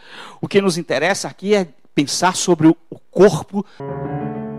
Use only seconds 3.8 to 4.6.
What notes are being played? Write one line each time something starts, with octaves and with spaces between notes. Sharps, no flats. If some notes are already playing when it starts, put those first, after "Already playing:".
Already playing: C#3
D#2
D3
A3
A3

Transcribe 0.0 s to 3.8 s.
O que nos interessa aqui é pensar sobre o corpo